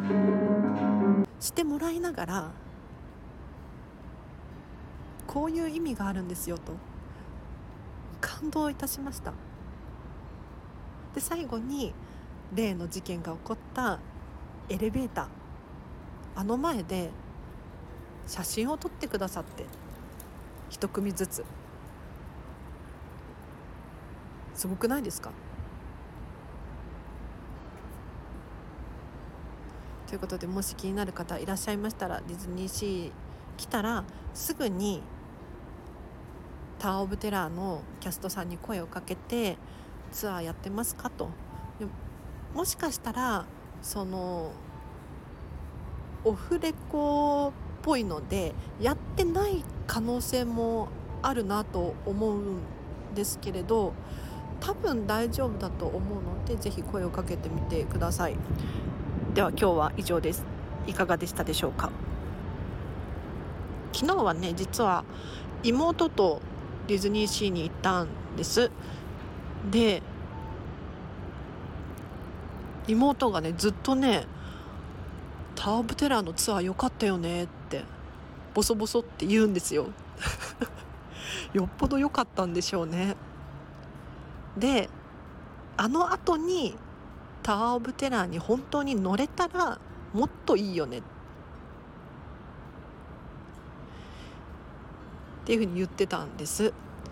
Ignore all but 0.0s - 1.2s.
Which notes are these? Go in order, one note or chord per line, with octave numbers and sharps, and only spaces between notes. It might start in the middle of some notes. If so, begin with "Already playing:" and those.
Already playing: G2
G#3
G#3
G#3
G#2
G#2
G3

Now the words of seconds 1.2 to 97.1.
してもらいながらこういう意味があるんですよと感動いたしました。で最後に例の事件が起こったエレベーター。あの前で写真を撮ってくださって一組ずつ。すごくないですか？ということでもし気になる方いらっしゃいましたらディズニーシー来たらすぐにタワー・オブ・テラーのキャストさんに声をかけてツアーやってますかと。もしかしたらそのオフレコっぽいのでやってない可能性もあるなと思うんですけれど多分大丈夫だと思うのでぜひ声をかけてみてください。では今日は以上です。いかがでしたでしょうか？昨日はね実は妹とディズニーシーに行ったんです。で妹がねずっとね「タワー・オブ・テラーのツアー良かったよね」ってボソボソって言うんですよ。よっぽど良かったんでしょうね。であの後にタワー・オブ・テラーに本当に乗れたらもっといいよねっていうふうに言ってたんです